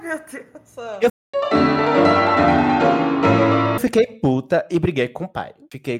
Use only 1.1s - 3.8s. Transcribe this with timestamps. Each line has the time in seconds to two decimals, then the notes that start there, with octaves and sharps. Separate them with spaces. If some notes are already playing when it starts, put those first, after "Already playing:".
1.33 C#5
1.42 D5
1.51 F2 D3 A3 E5
1.79 A4
1.86 A#4
1.94 G2 F3 A#3 D4 C#5
2.05 E5
2.16 G5
2.26 A5
2.37 E2 D3 F3 F5
2.48 G5
2.58 A5
2.69 G5
2.80 C#3 E3 A#3 C#4 F4 F5
3.23 A2 F3 C#4 E4 A#4
3.37 C#5
3.52 D5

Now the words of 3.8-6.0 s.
fiquei puta e briguei com o pai. Fiquei